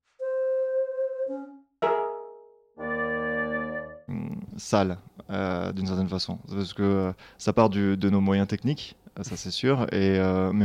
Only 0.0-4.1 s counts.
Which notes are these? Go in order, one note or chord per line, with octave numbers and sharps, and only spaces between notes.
C5
C#4
G#4 A#4 E5
D#2 A#3 D5